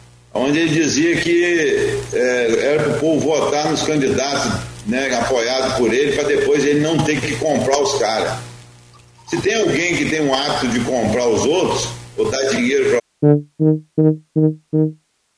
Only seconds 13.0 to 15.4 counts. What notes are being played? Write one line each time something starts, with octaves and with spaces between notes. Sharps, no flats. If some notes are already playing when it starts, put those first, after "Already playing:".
D3
D#3
D#3
D#3
D#3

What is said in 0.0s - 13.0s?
Onde ele dizia que é, era para o povo votar nos candidatos né, apoiados por ele, para depois ele não ter que comprar os caras. Se tem alguém que tem um hábito de comprar os outros, ou dar dinheiro para